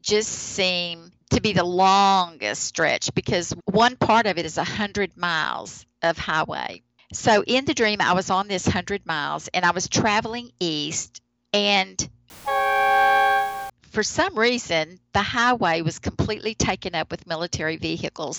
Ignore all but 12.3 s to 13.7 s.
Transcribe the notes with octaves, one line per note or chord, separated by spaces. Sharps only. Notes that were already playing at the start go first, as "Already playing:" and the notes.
G#4 C#5 G5